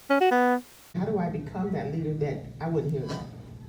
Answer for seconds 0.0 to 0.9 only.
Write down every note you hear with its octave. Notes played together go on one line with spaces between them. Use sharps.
C#4
F#4
B3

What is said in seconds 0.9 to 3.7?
How do I become that leader that I wouldn't hear that?